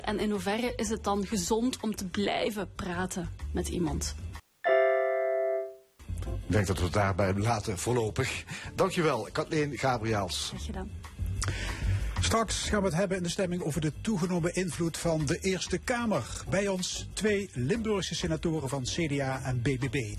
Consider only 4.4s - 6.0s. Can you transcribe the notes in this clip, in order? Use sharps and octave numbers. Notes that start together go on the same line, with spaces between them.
G4 C5 E5 F5 A6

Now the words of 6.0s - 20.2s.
Ik denk dat we het daarbij laten voorlopig. Dankjewel, Kathleen Gabriels. Graag gedaan. Straks gaan we het hebben in de stemming over de toegenomen invloed van de Eerste Kamer. Bij ons twee Limburgse senatoren van CDA en BBB.